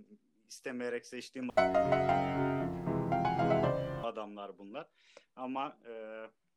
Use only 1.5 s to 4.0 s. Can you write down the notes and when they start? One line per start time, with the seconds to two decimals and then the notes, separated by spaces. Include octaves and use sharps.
1.57 F#2 E5 F#5
1.74 D#5 F5
1.83 C#3 F#3
1.92 E5 F#5
2.09 F#2 F5 G5
2.35 C#3 F#3
2.60 F2
2.86 C3 E3 G#3
3.12 F2 F5 G5
3.25 F#5 G#5
3.38 C3 E3 G#3 F5
3.50 E5 F#5
3.63 C#2 C5 D5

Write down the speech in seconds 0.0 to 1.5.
istemeyerek seçtiğim